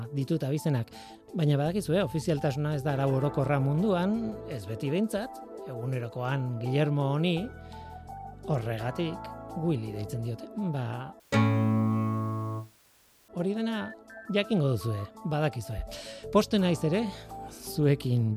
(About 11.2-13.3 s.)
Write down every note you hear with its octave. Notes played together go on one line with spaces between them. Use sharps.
A2 C#4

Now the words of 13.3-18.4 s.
hori dena jakingo duzue, badakizue. Posten naiz ere, zuekin